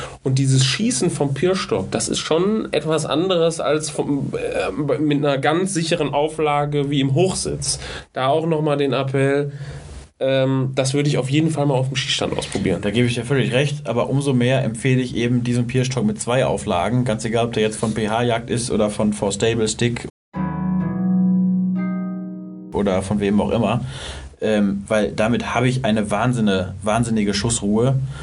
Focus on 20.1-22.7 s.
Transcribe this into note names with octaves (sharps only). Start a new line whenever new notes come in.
D#2 F#3 A3 C4 C#4 B5
B2 E3 F#3
D#4 G4 C7